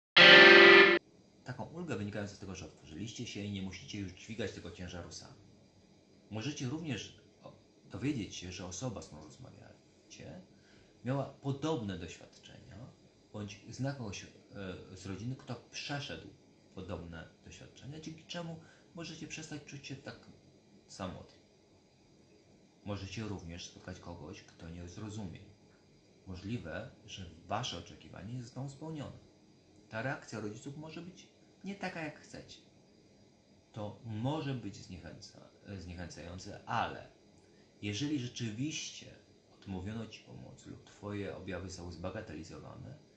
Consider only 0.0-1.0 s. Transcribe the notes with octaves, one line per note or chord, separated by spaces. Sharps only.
F3 G3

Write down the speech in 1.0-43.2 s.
Taką ulgę wynikającą z tego, że otworzyliście się i nie musicie już dźwigać tego ciężaru sami. Możecie również dowiedzieć się, że osoba, z którą rozmawiacie, miała podobne doświadczenia, bądź zna kogoś e, z rodziny, kto przeszedł podobne doświadczenia, dzięki czemu możecie przestać czuć się tak samotni. Możecie również spotkać kogoś, kto nie zrozumie. Możliwe, że Wasze oczekiwanie nie zostało spełnione. Ta reakcja rodziców może być nie taka, jak chcecie. To może być zniechęca, zniechęcające, ale jeżeli rzeczywiście odmówiono Ci pomocy lub Twoje objawy są zbagatelizowane,